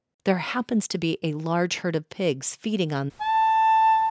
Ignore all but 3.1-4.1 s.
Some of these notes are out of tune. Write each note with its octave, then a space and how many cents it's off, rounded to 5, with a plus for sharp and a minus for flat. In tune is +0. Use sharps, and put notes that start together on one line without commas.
A5 +10